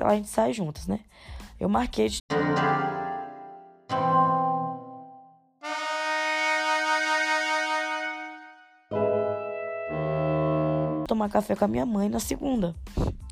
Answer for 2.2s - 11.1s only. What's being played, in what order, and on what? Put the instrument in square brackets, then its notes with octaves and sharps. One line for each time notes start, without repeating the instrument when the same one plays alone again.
[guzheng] F2 D3 D#4 A#4 F#5
E4 G4 G#4 D5 E5 F5
B2 E3 C4
[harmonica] D#4 F#5
[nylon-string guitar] G#4 B4 D#5 [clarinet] E5
[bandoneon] D#2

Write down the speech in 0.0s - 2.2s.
lá, a gente sai juntas, né? Eu marquei de